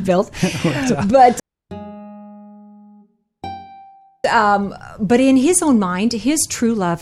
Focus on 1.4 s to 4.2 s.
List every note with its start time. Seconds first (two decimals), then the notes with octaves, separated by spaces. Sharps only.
1.71 G#3
3.44 G5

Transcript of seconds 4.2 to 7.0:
um, but in his own mind his true love